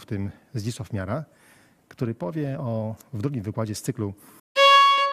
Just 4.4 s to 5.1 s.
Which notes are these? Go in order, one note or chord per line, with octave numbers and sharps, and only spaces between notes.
C#5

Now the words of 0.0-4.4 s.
tym Zdzisław Miara, który powie o, w drugim wykładzie z cyklu